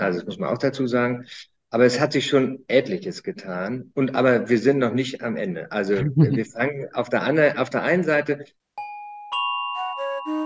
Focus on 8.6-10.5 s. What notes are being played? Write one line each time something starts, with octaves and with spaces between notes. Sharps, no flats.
G#5
B5 C#6 F7
F#5
C#5
D#4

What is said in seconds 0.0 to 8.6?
Also das muss man auch dazu sagen. Aber es hat sich schon etliches getan. Und aber wir sind noch nicht am Ende. Also wir fangen auf der anderen, auf der einen Seite